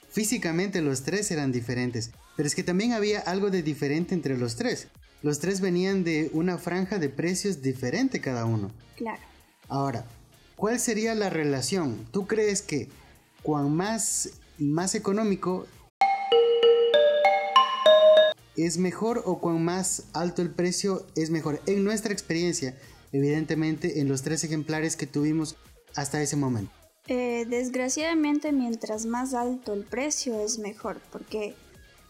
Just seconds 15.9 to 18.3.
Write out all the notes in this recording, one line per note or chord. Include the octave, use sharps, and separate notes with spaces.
G5
A#4
A#4
D5
G5
C6
D#5
D#5